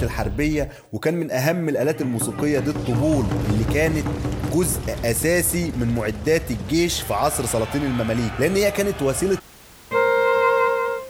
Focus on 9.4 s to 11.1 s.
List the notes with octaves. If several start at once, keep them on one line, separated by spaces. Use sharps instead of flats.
A#4 C5